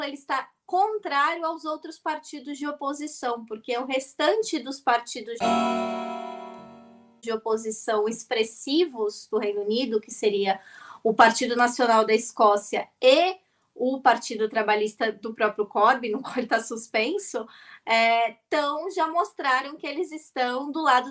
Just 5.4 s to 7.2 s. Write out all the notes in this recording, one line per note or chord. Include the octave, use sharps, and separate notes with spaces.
G3 A#3 C#4 E4 F#4